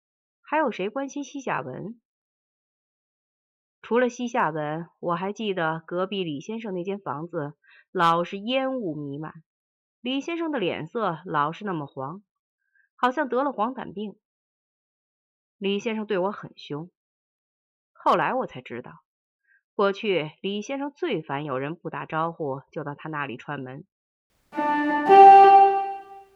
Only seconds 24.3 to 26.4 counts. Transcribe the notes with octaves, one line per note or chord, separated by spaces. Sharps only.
D4
G4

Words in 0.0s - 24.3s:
还有谁关心西夏文？除了西夏文，我还记得隔壁李先生那间房子老是烟雾弥漫，李先生的脸色老是那么黄，好像得了黄疸病。李先生对我很凶。后来我才知道。过去李先生最烦有人不打招呼就到他那里串门，